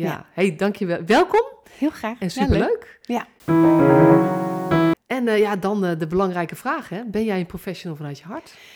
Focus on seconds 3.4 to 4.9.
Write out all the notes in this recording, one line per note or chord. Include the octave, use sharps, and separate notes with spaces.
E3 E4
D#3 D#4
C#3 C#4
D#3 D#4
E3 E4
F#3 F#4
E3 E4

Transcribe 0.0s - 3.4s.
Ja. hey, dankjewel. Welkom Heel graag. en superleuk. Ja.